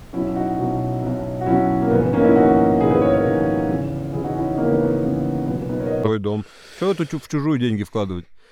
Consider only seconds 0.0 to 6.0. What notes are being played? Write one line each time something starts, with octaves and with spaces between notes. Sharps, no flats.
B1 B2 F#3 C#4 E4
D#4 F#4
B1 B2 F#3
B1 B2 F#3
F#4
B1 B2 F#3 C#4 E4
A#3
A#1 G#2 D#3 B3
B3
A#3 C#4
D#4
C#4 E4
A#1 G#2 D#3 D#4 F#4
A#1 G#2 D#3 E4 G#4
G#4 B4
A#4 C#5
A#4 C#5
A#1 G#2 D#3
E2 C#3 E3
E2 C#3 E3 E4 G#4
D#4 F#4
C#4 E4
D#4
E2 C#3 E3 A#3 C#4
B3 D#4
B3
A#3
E2 C#3 E3
B1 A#2 F#3 B3
B3
B3 D#4
A#4 C#5
D#5